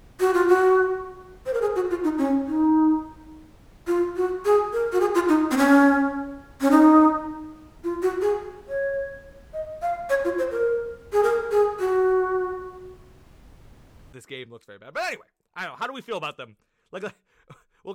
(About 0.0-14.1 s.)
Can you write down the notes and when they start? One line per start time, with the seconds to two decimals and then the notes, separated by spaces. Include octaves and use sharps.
0.20 F#4
0.34 F4
0.48 F#4
1.46 C5
1.54 A#4
1.61 G#4
1.76 F#4
1.90 F4
2.04 D#4
2.18 C#4
2.47 D#4
3.87 F4
4.16 F#4
4.45 G#4
4.73 A#4
4.93 F#4
5.01 G#4
5.14 F4
5.29 D#4
5.51 C4
5.58 C#4
6.61 C#4
6.71 D#4
7.84 F4
8.02 F#4
8.21 G#4
8.69 C#5
9.53 D#5
9.82 F5
10.10 C#5
10.24 F4
10.38 C5
10.52 A#4
11.13 G#4
11.23 A#4
11.51 G#4
11.80 F#4